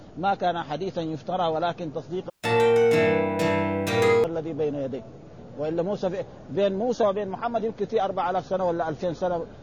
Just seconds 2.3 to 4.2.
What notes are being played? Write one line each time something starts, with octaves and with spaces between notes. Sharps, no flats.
A#2 F#3 A5
G5
F#5
G2 E3 G3
G2 E3 G3
A#2 G3 G4
G#4